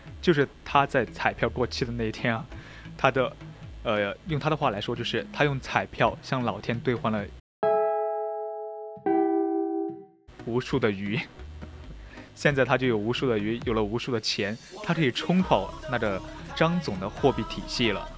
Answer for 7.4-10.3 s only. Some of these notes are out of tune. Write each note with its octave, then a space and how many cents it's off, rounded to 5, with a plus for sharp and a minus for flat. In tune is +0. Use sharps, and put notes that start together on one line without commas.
A4 -45 E5 -5 G#5 -20
E4 +0 G4 +15 G5 -45